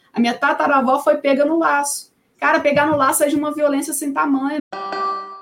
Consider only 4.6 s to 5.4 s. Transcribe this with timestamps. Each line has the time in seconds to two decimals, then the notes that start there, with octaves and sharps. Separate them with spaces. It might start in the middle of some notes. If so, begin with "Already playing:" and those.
4.73 G3 G4
4.92 G4